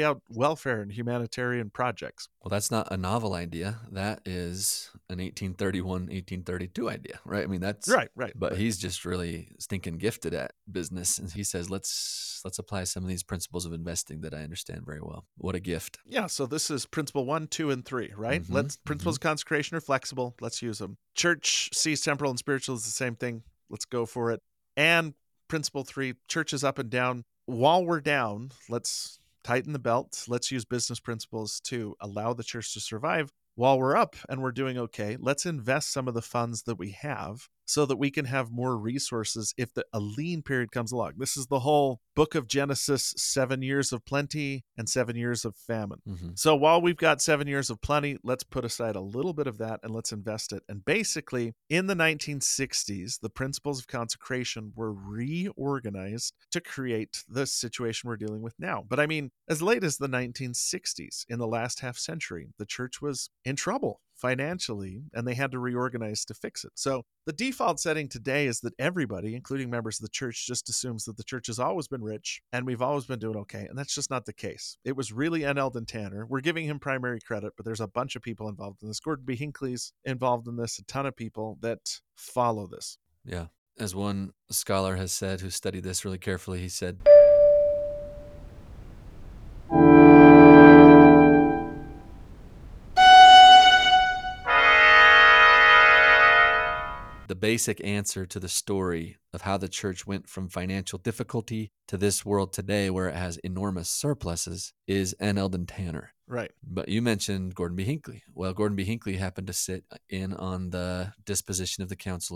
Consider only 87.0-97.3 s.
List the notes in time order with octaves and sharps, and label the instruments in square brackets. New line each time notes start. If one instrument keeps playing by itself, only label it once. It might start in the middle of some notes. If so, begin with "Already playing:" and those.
[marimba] D5
[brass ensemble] E2 D3 E4 G5
[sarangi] F#5
[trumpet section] C#4 A4 B4 C#5 D#5 F5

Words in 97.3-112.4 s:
the basic answer to the story of how the church went from financial difficulty to this world today where it has enormous surpluses is N. Eldon Tanner. Right. But you mentioned Gordon B. Hinckley. Well, Gordon B. Hinckley happened to sit in on the disposition of the Council